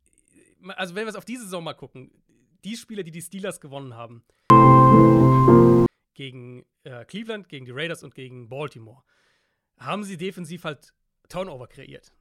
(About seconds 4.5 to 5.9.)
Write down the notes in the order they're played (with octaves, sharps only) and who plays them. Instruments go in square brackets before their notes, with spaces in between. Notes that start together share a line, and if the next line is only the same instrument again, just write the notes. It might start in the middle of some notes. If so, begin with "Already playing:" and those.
Already playing: [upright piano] C3 E3 A3 [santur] C5
[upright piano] C3
E3 A3
C3
F3 A#3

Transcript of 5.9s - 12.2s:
gegen äh, Cleveland, gegen die Raiders und gegen Baltimore, haben sie defensiv halt Turnover kreiert.